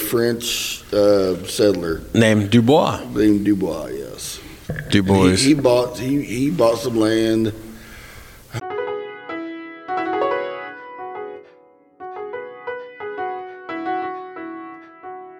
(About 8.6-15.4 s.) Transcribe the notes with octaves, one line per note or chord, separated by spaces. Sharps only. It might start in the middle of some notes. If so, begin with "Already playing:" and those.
F#4
G#4
B4
G#4
E4
F#4
E4
F#4
G#4
C#5
B4
F#4
G#4
F#4
G#4
B4
B4
G#4
F#4
E4
F#4
F#4
E4
F#4